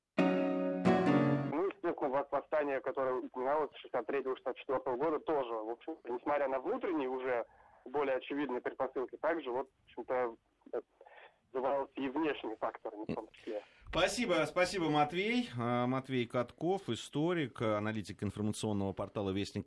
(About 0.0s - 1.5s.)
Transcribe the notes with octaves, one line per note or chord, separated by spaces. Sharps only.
F#3 C#4 D#4
F#2 A#2 F#3 E4 F#4
C#3 A#3 D4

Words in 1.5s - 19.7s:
ну, естественно, восстание, которое упоминалось с 63-64 года, тоже, в общем несмотря на внутренние уже более очевидные предпосылки, также, вот, в общем-то, называлось и внешние факторы, в том числе. Спасибо, спасибо, Матвей. А, Матвей Катков, историк, аналитик информационного портала «Вестник